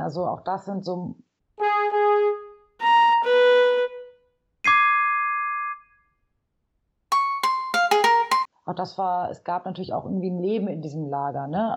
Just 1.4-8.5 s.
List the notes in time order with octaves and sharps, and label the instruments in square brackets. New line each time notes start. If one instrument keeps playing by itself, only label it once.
[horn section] G#4
G#4
[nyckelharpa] A#5
B4
[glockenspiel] D6 G#6 C7 D#7
[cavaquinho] C#6
C6
F5
G#4
A#4
C6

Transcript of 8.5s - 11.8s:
auch das war, es gab natürlich auch irgendwie ein Leben in diesem Lager, ne?